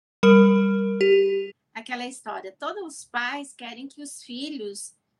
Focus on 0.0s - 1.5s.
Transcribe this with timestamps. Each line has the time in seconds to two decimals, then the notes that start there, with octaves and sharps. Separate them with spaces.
0.23 G3 A#4
1.01 G4